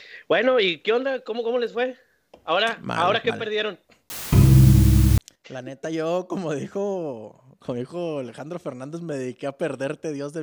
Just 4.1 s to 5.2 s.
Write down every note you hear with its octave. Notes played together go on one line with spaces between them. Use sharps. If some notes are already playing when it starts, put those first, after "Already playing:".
C2 G#2